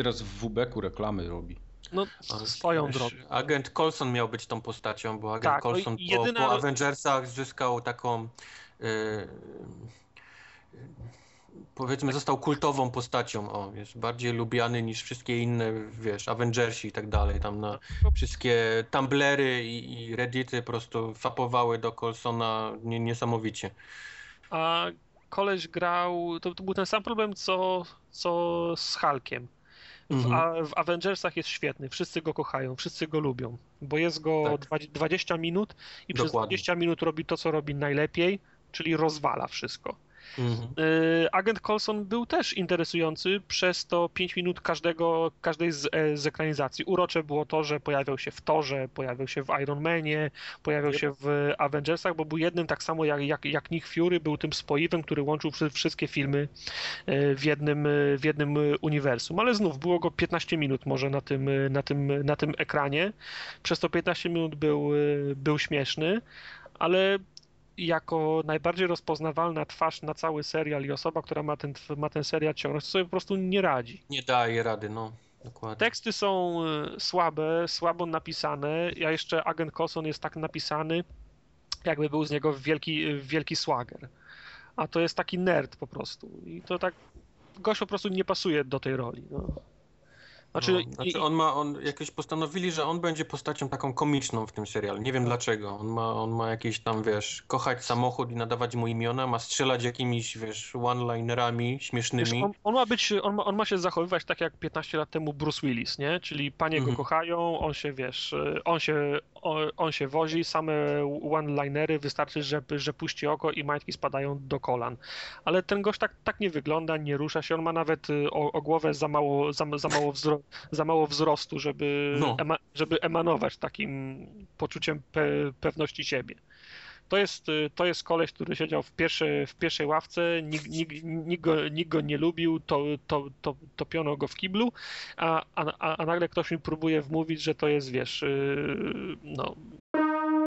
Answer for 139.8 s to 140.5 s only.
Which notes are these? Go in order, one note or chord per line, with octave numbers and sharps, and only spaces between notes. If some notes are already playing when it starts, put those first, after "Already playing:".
D#4